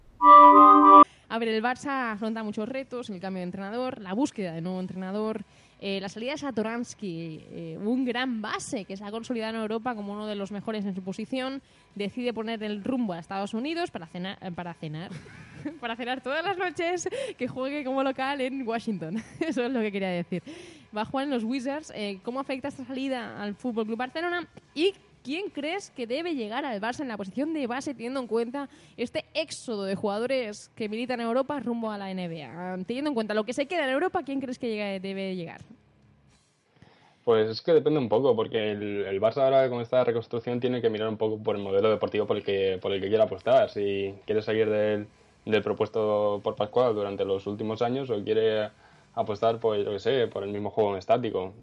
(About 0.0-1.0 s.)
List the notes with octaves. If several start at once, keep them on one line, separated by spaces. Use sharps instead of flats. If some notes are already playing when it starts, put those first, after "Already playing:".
D4 B5 D6
G4 C6 D#6
D4 B5 D6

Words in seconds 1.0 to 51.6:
A ver, el Barça afronta muchos retos, el cambio de entrenador, la búsqueda de nuevo entrenador, eh, la salida de Satoransky, eh, un gran base que se ha consolidado en Europa como uno de los mejores en su posición, decide poner el rumbo a Estados Unidos para cenar, eh, para cenar, para cenar todas las noches que juegue como local en Washington. Eso es lo que quería decir. Va a jugar en los Wizards. Eh, ¿Cómo afecta esta salida al Fútbol Club Barcelona? Y ¿Quién crees que debe llegar al Barça en la posición de base teniendo en cuenta este éxodo de jugadores que militan en Europa rumbo a la NBA? Teniendo en cuenta lo que se queda en Europa, ¿quién crees que debe llegar? Pues es que depende un poco, porque el, Barça ahora con esta reconstrucción tiene que mirar un poco por el modelo deportivo por el que, por el que quiera apostar. Si quiere salir del, del propuesto por Pascual durante los últimos años o quiere apostar por, yo que sé, por el mismo juego en estático.